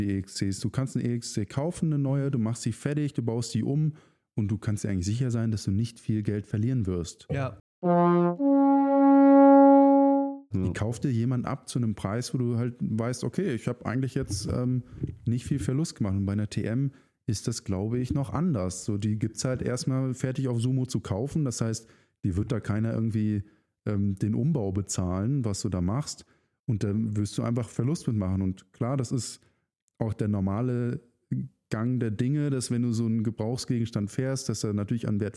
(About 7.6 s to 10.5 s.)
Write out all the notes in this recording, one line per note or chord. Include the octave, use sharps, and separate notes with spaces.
F3
C#4